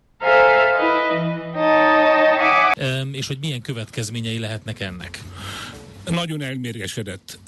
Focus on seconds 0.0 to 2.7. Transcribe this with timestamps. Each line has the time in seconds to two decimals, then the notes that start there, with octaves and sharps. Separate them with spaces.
0.22 A4 C5 E5 F5 G#5 A#5
0.75 E4 B4 D#5
1.12 E3
1.56 D#4 C#5 D#5 G5 A5
2.38 C#5 E5 F#5 G#5 D6 D#6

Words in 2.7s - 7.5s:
és hogy milyen következményei lehetnek ennek? Nagyon elmérgesedett.